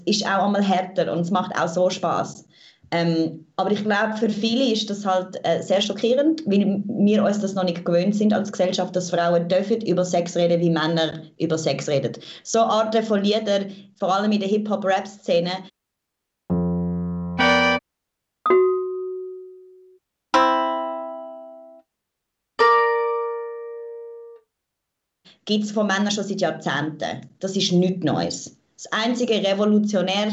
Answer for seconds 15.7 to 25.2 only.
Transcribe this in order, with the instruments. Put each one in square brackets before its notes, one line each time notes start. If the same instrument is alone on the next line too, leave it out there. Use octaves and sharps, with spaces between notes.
[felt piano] F2
[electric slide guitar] B3 A#4 [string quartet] D5 [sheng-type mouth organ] G5 B5
[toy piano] F#4 D#6
[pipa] C4 E4
[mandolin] A#4 D5